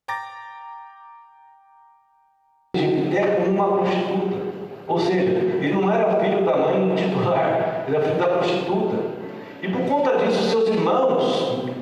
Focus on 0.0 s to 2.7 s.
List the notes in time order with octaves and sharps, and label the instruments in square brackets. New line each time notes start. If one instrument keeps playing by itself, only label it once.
[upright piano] G5 A#5 D6 A6 A#6